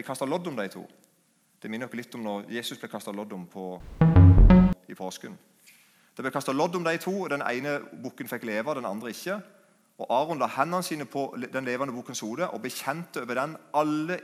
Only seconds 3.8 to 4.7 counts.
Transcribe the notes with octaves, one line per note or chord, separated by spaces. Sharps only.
E3
F#2
F1
F#3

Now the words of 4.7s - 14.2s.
i påsken. Det ble kasta lodd om de to. og Den ene bukken fikk leve, den andre ikke. Og Aron la hendene sine på den levende bukkens hode og bekjente over den alle